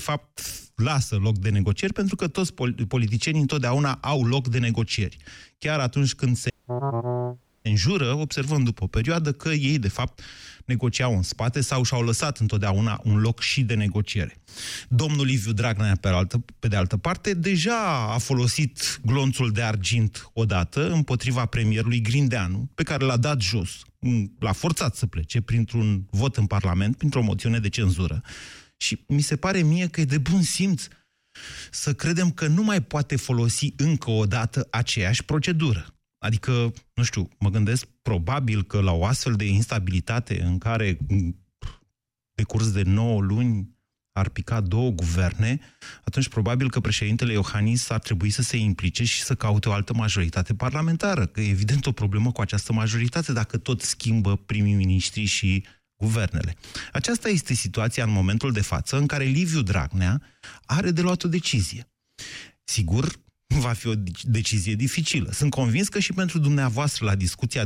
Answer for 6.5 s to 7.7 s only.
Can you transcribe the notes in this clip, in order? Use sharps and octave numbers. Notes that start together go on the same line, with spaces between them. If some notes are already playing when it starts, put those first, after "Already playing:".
B2
C#3
A#2
B2